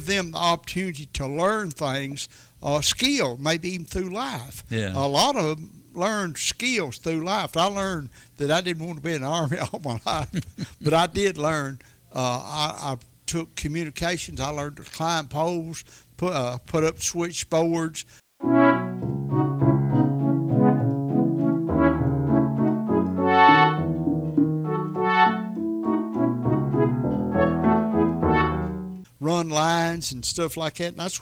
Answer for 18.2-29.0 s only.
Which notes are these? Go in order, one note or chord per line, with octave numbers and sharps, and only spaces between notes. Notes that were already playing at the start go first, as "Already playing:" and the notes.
B2 C#4 E4
F#3
C#2
C#3 D#4 F#4
C#2 C#4 E4
C#3 B3 D#4
E3 A3 C#4
C#3 G#3 B3
C#3
E3 G#3 B3
E3 A3 C#4
D#2 C#4 E4
C#3
A3 C#4 E4
A3 D#4 F#4
F#2 E4 G#4
C#4 F#4 A4
D#3
E2
D#3
D#3
F#3 F#4 A4
F#3 F#4 A4
A3
E4
A3 D#4 F#4
B2 C#4 E4
C#2 D#4 F#4
B2 E4 G#4
E1
E2 A4 C#5
A3 F#4 A4
E2 E4 G#4
D#2 F#4 A4
F#3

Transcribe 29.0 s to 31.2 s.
run lines, and stuff like that. And that's